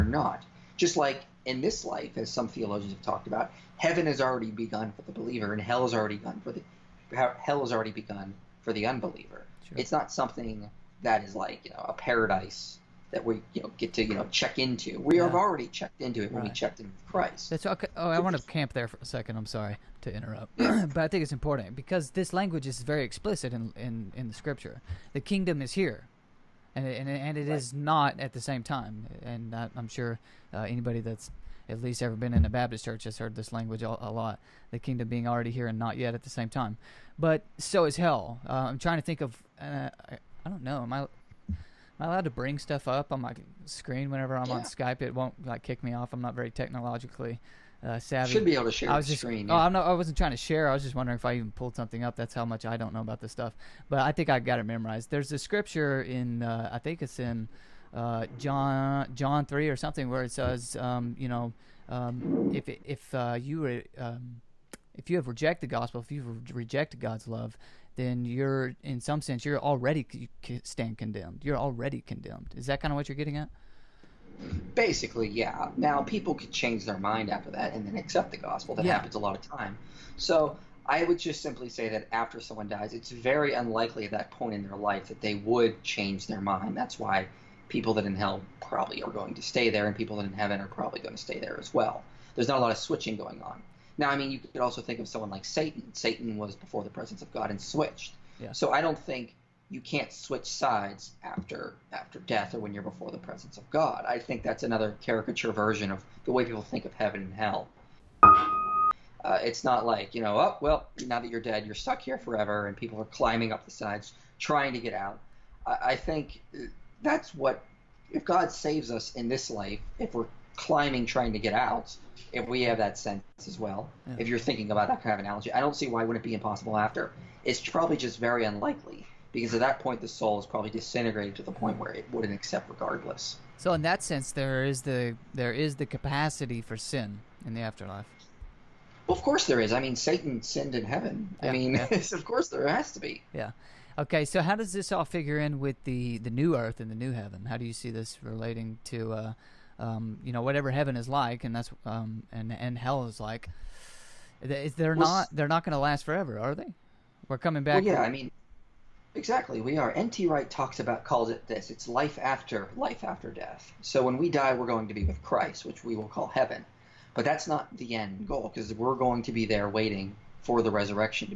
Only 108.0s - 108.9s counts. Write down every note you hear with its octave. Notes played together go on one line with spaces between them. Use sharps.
D#6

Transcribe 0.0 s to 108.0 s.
not. Just like in this life, as some theologians have talked about, heaven has already begun for the believer, and hell has already begun for the hell has already begun for the unbeliever. Sure. It's not something that is like you know a paradise that we you know get to you know check into. We have already checked into it when we checked in with Christ. That's okay. Oh, I want to camp there for a second. I'm sorry to interrupt, but I think it's important because this language is very explicit in in, in the scripture. The kingdom is here, and it, and it, and it is not at the same time. And I, I'm sure uh, anybody that's at least ever been in a Baptist church has heard this language a, a lot. The kingdom being already here and not yet at the same time. But so is hell. Uh, I'm trying to think of. Uh, I, I don't know. Am I Am I allowed to bring stuff up on my screen whenever I'm on Skype? It won't like kick me off. I'm not very technologically uh, savvy. Should be able to share I was the just, screen. Oh. I'm not. I wasn't trying to share. I was just wondering if I even pulled something up. That's how much I don't know about this stuff. But I think I got it memorized. There's a scripture in. Uh, I think it's in uh, John John three or something where it says, um, you know, um, if if uh, you re- um, if you have rejected the gospel, if you've rejected God's love, then you're in some sense you're already stand condemned. You're already condemned. Is that kind of what you're getting at? Basically, yeah. Now, people could change their mind after that and then accept the gospel. That Yeah. happens a lot of time. So, I would just simply say that after someone dies, it's very unlikely at that point in their life that they would change their mind. That's why people that in hell probably are going to stay there, and people that in heaven are probably going to stay there as well. There's not a lot of switching going on. Now, I mean, you could also think of someone like Satan. Satan was before the presence of God and switched. Yeah. So I don't think you can't switch sides after after death or when you're before the presence of God. I think that's another caricature version of the way people think of heaven and hell.